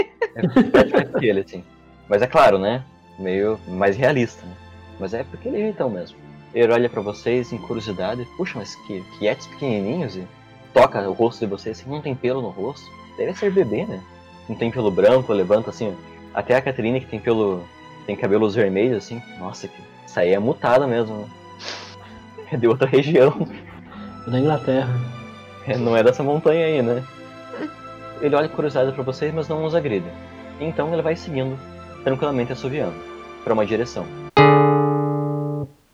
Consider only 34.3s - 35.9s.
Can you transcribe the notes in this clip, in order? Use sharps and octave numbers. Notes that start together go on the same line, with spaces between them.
D3 G#4